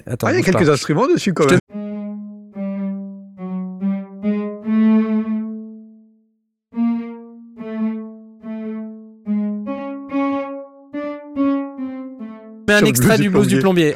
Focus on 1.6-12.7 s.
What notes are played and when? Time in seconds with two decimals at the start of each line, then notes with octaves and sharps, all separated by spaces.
1.70 G#3
2.55 G3
3.38 F#3
3.81 G3
4.23 G#3
4.64 A3
6.74 A#3
7.58 A3
8.42 A3
9.26 G#3
9.67 C#4
10.10 C#4
10.94 D4
11.36 C#4
11.78 C4
12.19 A3